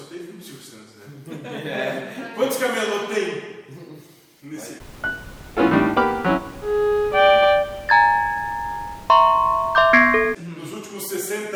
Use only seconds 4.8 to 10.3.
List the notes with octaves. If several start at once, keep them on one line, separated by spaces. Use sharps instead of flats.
F#6
E3 A3 B3 C#4 F4 A4
A2 D#3 G3 D4
A#3 B3 G4 B5 D6 F6
F#3 C#4 E4
G#4
D5 G5
G#5 A#5 G#6 A6
E5 A#5 C6 C#6
E5 C6 D6 G6
B3 G#6 A#6 C7 D7
A4